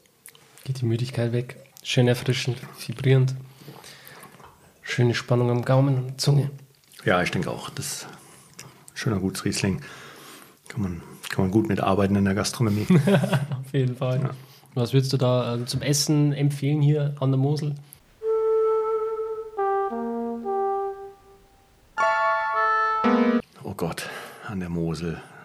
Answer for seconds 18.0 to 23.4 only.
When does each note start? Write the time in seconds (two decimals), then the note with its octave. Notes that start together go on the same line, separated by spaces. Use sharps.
18.22 A4
19.58 G4
19.91 A#3
20.45 G4
21.98 E5 A5 C#6 F6
22.55 A4
23.04 G#3 A#3 B3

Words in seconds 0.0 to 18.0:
Geht die Müdigkeit weg. Schön erfrischend, vibrierend. Schöne Spannung am Gaumen und Zunge. Ja, ich denke auch. Das schöner Gutsriesling. Kann man, kann man gut mitarbeiten in der Gastronomie. Auf jeden Fall. Ja. Was würdest du da äh, zum Essen empfehlen hier an der Mosel?